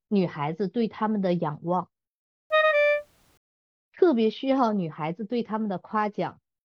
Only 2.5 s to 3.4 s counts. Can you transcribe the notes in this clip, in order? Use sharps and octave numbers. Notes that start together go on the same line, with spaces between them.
D#5
D#5
D5